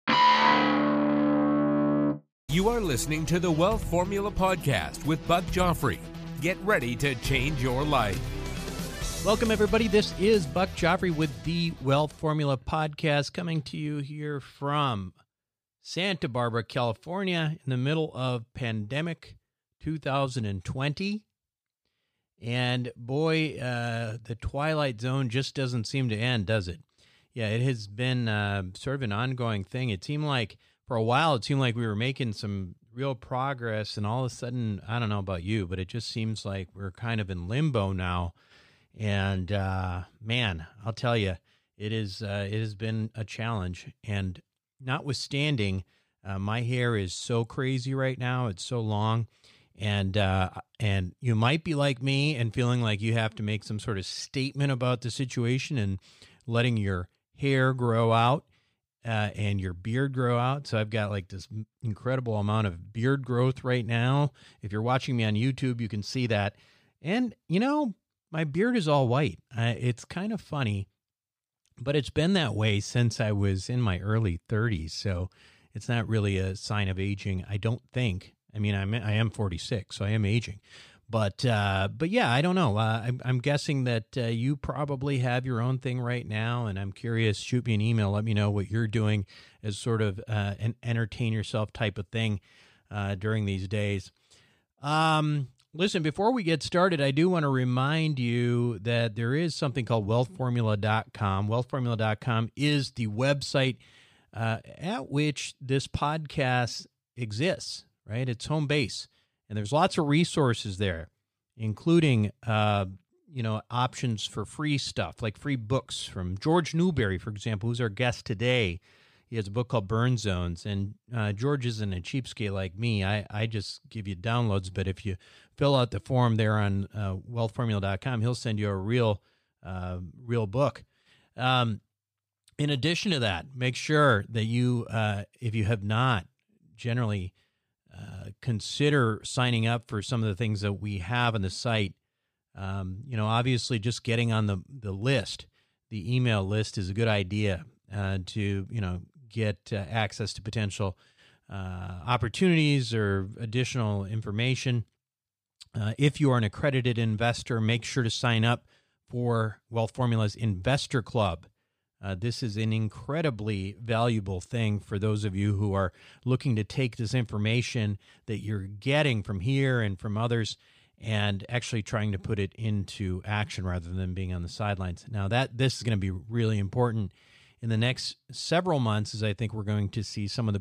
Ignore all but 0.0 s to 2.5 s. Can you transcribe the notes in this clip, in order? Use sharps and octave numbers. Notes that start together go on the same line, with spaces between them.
D2 B5